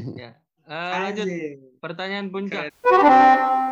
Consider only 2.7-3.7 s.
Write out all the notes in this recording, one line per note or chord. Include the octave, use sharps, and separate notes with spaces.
B4
F#4
G4
D4
C4